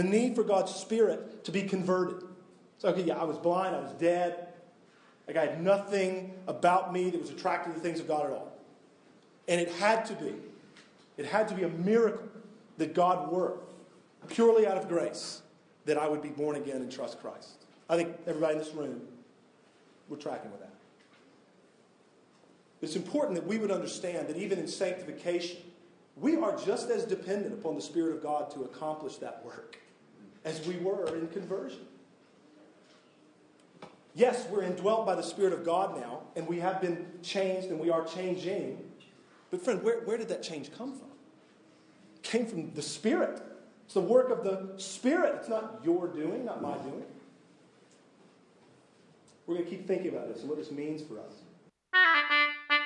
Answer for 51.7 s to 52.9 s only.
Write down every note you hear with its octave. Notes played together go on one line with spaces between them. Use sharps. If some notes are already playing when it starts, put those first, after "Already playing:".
F#4
E4
D4
D4
D4